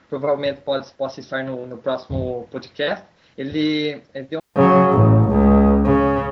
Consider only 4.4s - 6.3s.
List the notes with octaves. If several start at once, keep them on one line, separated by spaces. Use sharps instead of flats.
C#3 F#3
A1
C#2
C#3